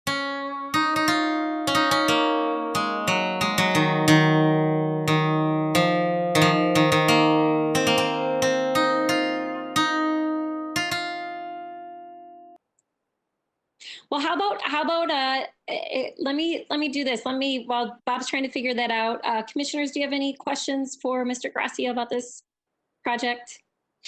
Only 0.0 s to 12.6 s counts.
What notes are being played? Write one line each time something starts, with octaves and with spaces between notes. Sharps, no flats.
C#4
D#4
D#4
F4
C#4
D#4
C#4
A#3
G#3
F#3
G#3
F#3
D#3
D#3
D#3
F3
D#3
F3
D#3
D#3
A#3
C4
A#3
C4
C4
D#4
F4
D#4
F4
F4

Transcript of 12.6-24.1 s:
Well, how about how about uh, eh, let me let me do this. Let me while Bob's trying to figure that out. Uh, commissioners, do you have any questions for Mr. Gracia about this project?